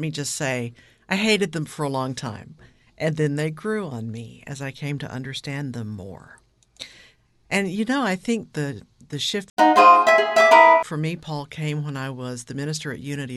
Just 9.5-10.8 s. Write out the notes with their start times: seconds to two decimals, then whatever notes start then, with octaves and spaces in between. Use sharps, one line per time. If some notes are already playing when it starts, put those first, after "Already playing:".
9.58 D#4 F#5
9.76 F4 G#4 C5 F5
10.07 E5 G#5
10.18 G#4
10.36 E5 G#5 D6
10.51 E4 G#4 A#4 B4